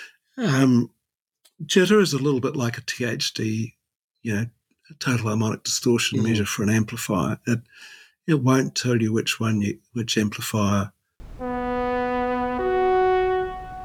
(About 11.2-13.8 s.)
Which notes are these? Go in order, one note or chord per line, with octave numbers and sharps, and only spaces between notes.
B3
F#4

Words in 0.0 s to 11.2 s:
um, jitter is a little bit like a THD, you know, a total harmonic distortion Mhm. measure for an amplifier, it it won't tell you which one you which amplifier